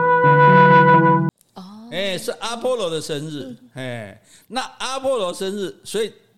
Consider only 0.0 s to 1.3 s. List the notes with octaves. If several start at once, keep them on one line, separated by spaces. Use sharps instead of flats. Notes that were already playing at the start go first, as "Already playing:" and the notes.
Already playing: E3 B4
D3
F#3
E3
E3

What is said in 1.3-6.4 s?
哦，哎，是阿波罗的生日，哎，那阿波罗生日，所以